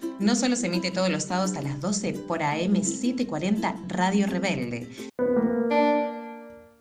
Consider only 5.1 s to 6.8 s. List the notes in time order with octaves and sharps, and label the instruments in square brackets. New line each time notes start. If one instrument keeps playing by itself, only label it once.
[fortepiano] B3
A#3
[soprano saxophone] D4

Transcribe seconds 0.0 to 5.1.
no solo se emite todos los sábados a las 12 por AM740 Radio Rebelde.